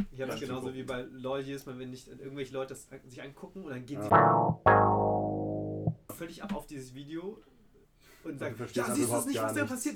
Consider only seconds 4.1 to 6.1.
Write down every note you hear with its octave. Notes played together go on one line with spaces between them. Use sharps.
A#2 D3 E3 F#3 A3
G#1 G#2 D#3 F#3 G#5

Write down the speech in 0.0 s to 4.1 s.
Ich habe das genauso wie bei LOL jedes Mal, wenn nicht irgendwelche Leute das sich angucken und dann gehen Ja.